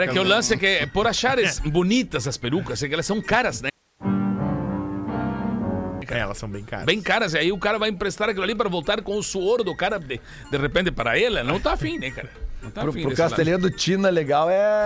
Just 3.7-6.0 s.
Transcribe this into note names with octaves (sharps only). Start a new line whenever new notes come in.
G1 G2 A#2 G3
C2 F#2 D3 F3
G2 A#2
C2 G2 G3 A3 A#3
G#1 F#2